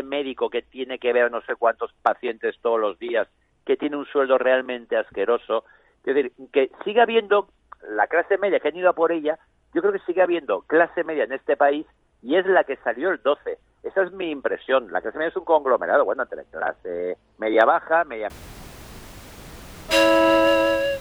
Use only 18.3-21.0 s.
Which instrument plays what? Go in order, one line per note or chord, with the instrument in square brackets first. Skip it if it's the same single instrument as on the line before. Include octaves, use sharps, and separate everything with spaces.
[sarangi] E4 [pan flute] C#5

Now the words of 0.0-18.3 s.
médico que tiene que ver no sé cuántos pacientes todos los días, que tiene un sueldo realmente asqueroso. Es decir, que sigue habiendo la clase media que han ido a por ella, yo creo que sigue habiendo clase media en este país y es la que salió el 12. Esa es mi impresión. La clase media es un conglomerado, bueno, entre clase media baja, media